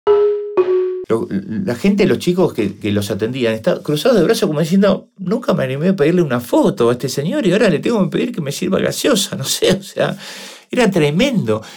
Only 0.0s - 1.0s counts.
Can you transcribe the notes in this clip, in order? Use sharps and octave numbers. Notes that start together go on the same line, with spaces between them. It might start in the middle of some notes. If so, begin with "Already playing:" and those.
G#4
F#4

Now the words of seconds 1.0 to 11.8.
la gente, los chicos que, los atendían, estaban cruzados de brazos como diciendo, nunca me animé a pedirle una foto a este señor y ahora le tengo que pedir que me sirva gaseosa, no sé, o sea, era tremendo.